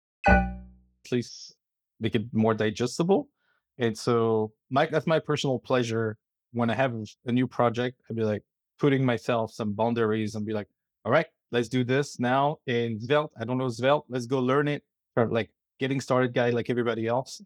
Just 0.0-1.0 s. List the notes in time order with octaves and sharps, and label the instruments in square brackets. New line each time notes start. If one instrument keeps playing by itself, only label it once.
[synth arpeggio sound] B1 D5 G5 F#6 B6 D#7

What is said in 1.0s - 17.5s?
at least make it more digestible. And so my that's my personal pleasure when I have a new project, I'd be like putting myself some boundaries and be like, all right, let's do this now in Svelte. I don't know Svelte. Let's go learn it. Or like getting started guy like everybody else.